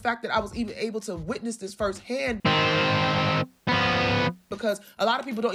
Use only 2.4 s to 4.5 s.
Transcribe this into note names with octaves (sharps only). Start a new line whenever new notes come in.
D#3 C4
F3 B3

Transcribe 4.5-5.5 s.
because a lot of people don't